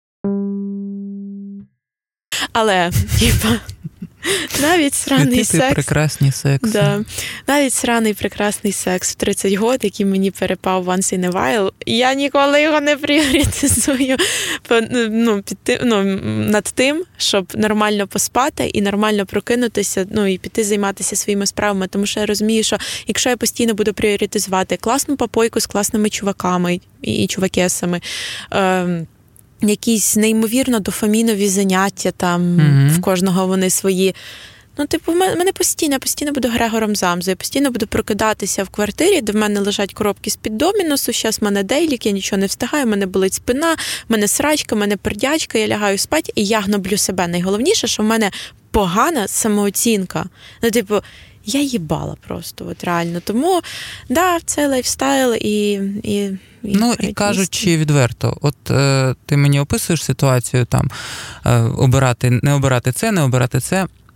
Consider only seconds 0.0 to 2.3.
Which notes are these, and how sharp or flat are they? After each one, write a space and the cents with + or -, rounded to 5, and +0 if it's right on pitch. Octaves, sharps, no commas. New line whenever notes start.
G3 +25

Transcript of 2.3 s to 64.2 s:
Але, типа. Навіть сраний секс. прекрасний секс. Да. Навіть сраний прекрасний секс в 30 років, який мені перепав once in a while, я ніколи його не пріоритизую ну, під ну, над тим, щоб нормально поспати і нормально прокинутися, ну і піти займатися своїми справами. Тому що я розумію, що якщо я постійно буду пріоритизувати класну попойку з класними чуваками і чувакесами. Е, якісь неймовірно дофамінові заняття там mm-hmm. в кожного вони свої. Ну, типу, в мене постійно, постійно буду Грегором Замзою, постійно буду прокидатися в квартирі, де в мене лежать коробки з-під домінусу. Зараз в мене дейлік, я нічого не встигаю, в мене болить спина, в мене срачка, в мене пердячка, я лягаю спати і я гноблю себе. Найголовніше, що в мене погана самооцінка. Ну, типу, я їбала просто, от реально. Тому да, це лайфстайл і. і Ну і кажучи відверто, от е, ти мені описуєш ситуацію там е, обирати, не обирати це, не обирати це.